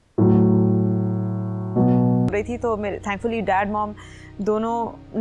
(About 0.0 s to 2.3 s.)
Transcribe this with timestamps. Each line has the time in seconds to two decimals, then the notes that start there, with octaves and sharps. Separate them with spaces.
0.18 A2 F#3
1.76 B2 F#3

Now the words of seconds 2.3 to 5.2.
रही थी तो मेरे थैंकफुली डैड मॉम दोनों